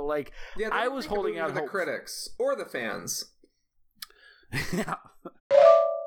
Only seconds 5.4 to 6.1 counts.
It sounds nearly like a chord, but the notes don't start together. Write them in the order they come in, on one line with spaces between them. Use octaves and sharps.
C#5 D5 F5 E5 D6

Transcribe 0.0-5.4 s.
like, yeah, I was holding out the hope. critics or the fans. Yeah.